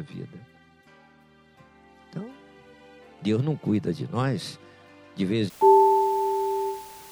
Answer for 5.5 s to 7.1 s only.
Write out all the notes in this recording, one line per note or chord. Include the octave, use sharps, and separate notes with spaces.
G4 A5